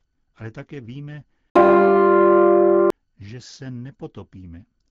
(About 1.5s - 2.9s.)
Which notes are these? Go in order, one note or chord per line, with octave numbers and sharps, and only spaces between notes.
G3 F4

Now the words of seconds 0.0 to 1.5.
ale také víme,